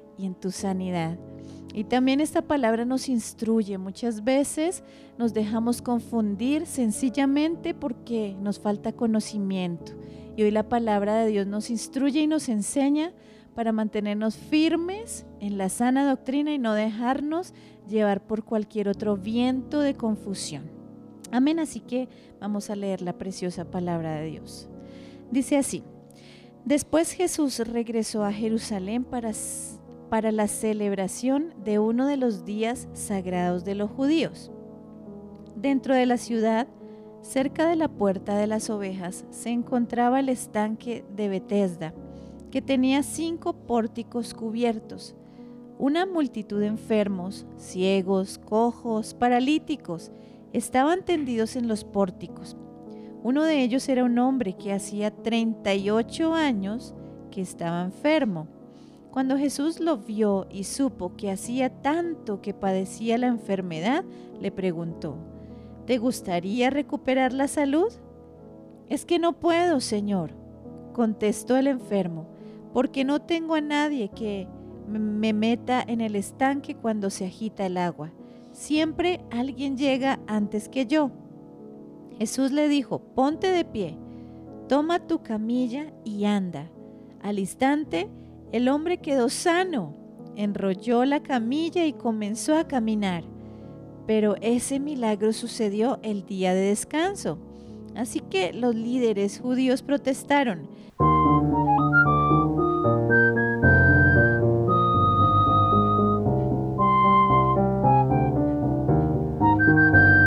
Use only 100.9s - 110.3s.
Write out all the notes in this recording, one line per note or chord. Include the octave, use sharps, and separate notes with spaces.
D#2 C6
D3
D3 A#5
G#5
D3 D#6
F6
D2 D6
D#3
F4 D#6
A#2
A#3 G6
A#3 G#6
F1 G6
D3
A#2
A#2
F3 D#6
G1
G#1
G#1
G#3
G#3
C2
C2
G3 C6
G3
C2
G3
C3 G#5
D2 G5
D4
C2
D#2
D#2
G#2 A#5
G6
D#3
G6
G1 G6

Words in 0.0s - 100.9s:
y en tu sanidad. Y también esta palabra nos instruye. Muchas veces nos dejamos confundir sencillamente porque nos falta conocimiento. Y hoy la palabra de Dios nos instruye y nos enseña para mantenernos firmes en la sana doctrina y no dejarnos llevar por cualquier otro viento de confusión. Amén, así que vamos a leer la preciosa palabra de Dios. Dice así, después Jesús regresó a Jerusalén para, para la celebración de uno de los días sagrados de los judíos. Dentro de la ciudad, Cerca de la puerta de las ovejas se encontraba el estanque de Bethesda, que tenía cinco pórticos cubiertos. Una multitud de enfermos, ciegos, cojos, paralíticos, estaban tendidos en los pórticos. Uno de ellos era un hombre que hacía 38 años que estaba enfermo. Cuando Jesús lo vio y supo que hacía tanto que padecía la enfermedad, le preguntó, ¿Te gustaría recuperar la salud? Es que no puedo, Señor, contestó el enfermo, porque no tengo a nadie que me meta en el estanque cuando se agita el agua. Siempre alguien llega antes que yo. Jesús le dijo, ponte de pie, toma tu camilla y anda. Al instante, el hombre quedó sano, enrolló la camilla y comenzó a caminar. Pero ese milagro sucedió el día de descanso. Así que los líderes judíos protestaron.